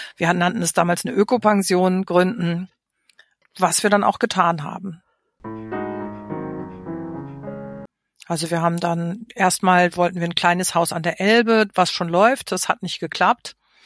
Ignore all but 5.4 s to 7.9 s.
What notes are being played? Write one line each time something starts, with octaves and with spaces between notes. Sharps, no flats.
A2
G#3 D#4 F#4
G#2
D#3 F#3 C4
F#2
E3 C4 E4
C#3
G#3 C#4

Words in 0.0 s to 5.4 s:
wir nannten es damals eine Ökopension gründen, was wir dann auch getan haben.